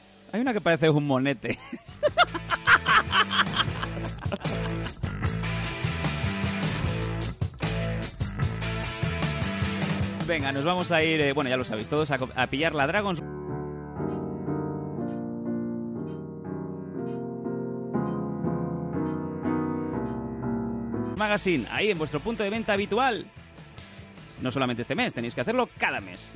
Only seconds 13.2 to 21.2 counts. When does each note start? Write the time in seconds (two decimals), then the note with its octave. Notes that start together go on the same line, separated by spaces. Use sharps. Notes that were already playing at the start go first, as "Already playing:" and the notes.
Already playing: D2 D3 F#3
13.47 D2 D3 F#3
13.96 F#2 D3 G3 A#3 D#4
14.46 F#2 D3 G3 A#3 D#4
14.96 A#2 F3 A#3 D4
15.46 A#2 F3 A#3 D4
15.95 F#2 D#3 G3
16.44 F#2 D#3 G3
16.94 C3 F3 A#3
17.44 C3 F3 A#3
17.94 E2 C#3 F3 G#3
18.44 E2 C#3 F3 G#3
18.93 F#2 D#3 F#3 B3 D#4
19.43 F#2 D#3 F#3 B3 D#4
19.93 C2 A#2 G3
20.42 C2 A#2 G3
20.92 A2 F#3 B3